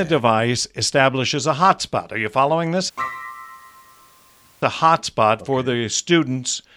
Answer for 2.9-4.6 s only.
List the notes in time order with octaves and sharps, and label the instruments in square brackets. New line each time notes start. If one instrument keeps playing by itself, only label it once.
[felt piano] C6 D6 E6 A#6 B6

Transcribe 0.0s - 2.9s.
the device establishes a hotspot. Are you following this?